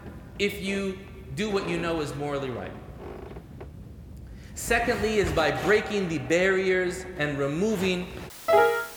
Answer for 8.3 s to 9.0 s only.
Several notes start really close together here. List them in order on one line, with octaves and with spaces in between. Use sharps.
E5 G#4 A#4